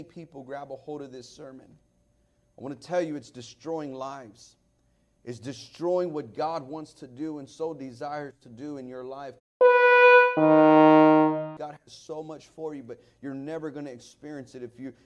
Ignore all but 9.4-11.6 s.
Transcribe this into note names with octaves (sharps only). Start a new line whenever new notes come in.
B4
D#3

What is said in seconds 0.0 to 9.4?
people grab a hold of this sermon. I want to tell you it's destroying lives is destroying what God wants to do and so desires to do in your life.